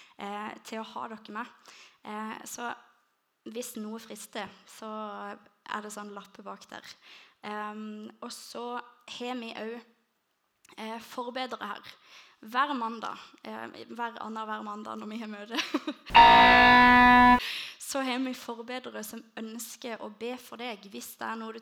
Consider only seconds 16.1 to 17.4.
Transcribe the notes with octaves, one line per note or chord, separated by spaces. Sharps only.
B3 A#5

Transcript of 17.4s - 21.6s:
så har vi forbedrere som ønsker å be for deg hvis det er noe du